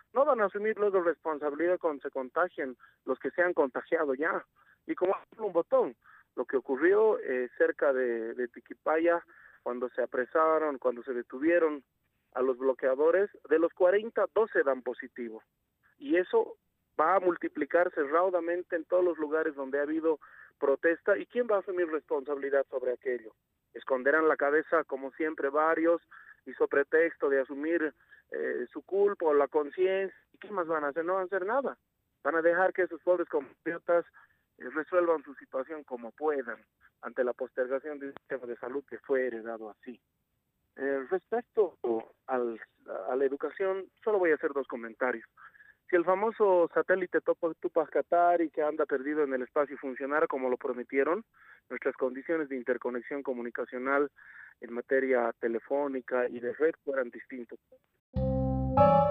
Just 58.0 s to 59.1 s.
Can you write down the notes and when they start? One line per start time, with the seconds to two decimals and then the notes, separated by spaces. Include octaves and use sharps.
58.16 C2 C4
58.77 G2 E3 G#3 C#5 D5 G#5 E6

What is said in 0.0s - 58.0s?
no van a asumir luego responsabilidad cuando se contagien los que se han contagiado ya. Y como un botón, lo que ocurrió eh, cerca de Tiquipaya, cuando se apresaron, cuando se detuvieron a los bloqueadores, de los 40, 12 dan positivo. Y eso va a multiplicarse raudamente en todos los lugares donde ha habido protesta. ¿Y quién va a asumir responsabilidad sobre aquello? Esconderán la cabeza, como siempre, varios, y sobre pretexto de asumir eh, su culpa o la conciencia. ¿Y qué más van a hacer? No van a hacer nada. Van a dejar que esos pobres compatriotas eh, resuelvan su situación como puedan ante la postergación de un sistema de salud que fue heredado así. Eh, respecto al, a la educación, solo voy a hacer dos comentarios. Si el famoso satélite Tupac Katari que anda perdido en el espacio funcionara como lo prometieron, nuestras condiciones de interconexión comunicacional en materia telefónica y de red fueran distintas.